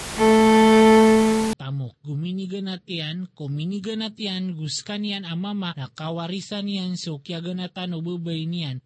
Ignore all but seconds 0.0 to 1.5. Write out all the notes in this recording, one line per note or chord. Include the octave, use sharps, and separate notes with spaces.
A3 A4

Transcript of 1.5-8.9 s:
tamo. Guminigan natiyan, kuminigan natiyan, guskan niyan amama na kawarisan niyan so kya ganatan ubabay niyan